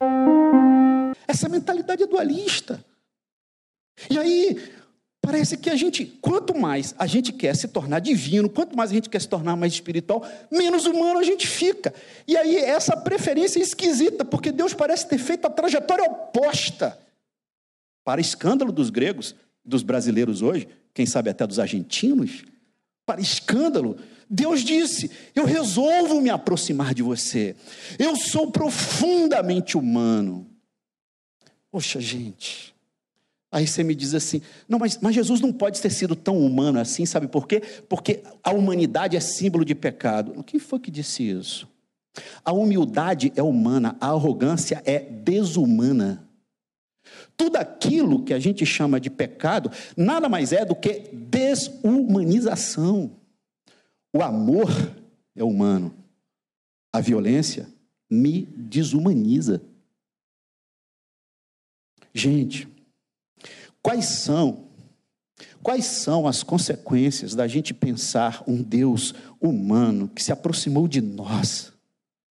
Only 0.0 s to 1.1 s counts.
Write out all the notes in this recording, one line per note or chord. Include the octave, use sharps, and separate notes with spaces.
C4
D#4
C4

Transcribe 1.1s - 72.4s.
Essa mentalidade é dualista. E aí, parece que a gente, quanto mais a gente quer se tornar divino, quanto mais a gente quer se tornar mais espiritual, menos humano a gente fica. E aí, essa preferência é esquisita, porque Deus parece ter feito a trajetória oposta. Para escândalo dos gregos, dos brasileiros hoje, quem sabe até dos argentinos, para escândalo, Deus disse: Eu resolvo me aproximar de você. Eu sou profundamente humano. Poxa, gente. Aí você me diz assim: Não, mas, mas Jesus não pode ter sido tão humano assim, sabe por quê? Porque a humanidade é símbolo de pecado. Quem foi que disse isso? A humildade é humana, a arrogância é desumana. Tudo aquilo que a gente chama de pecado nada mais é do que desumanização. O amor é humano, a violência me desumaniza. Gente, quais são quais são as consequências da gente pensar um Deus humano que se aproximou de nós?